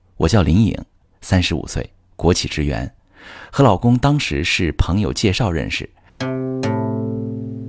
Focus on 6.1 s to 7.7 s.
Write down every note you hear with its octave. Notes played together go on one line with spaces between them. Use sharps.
C3
A2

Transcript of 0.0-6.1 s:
：“我叫林颖，三十五岁，国企职员，和老公当时是朋友介绍认识。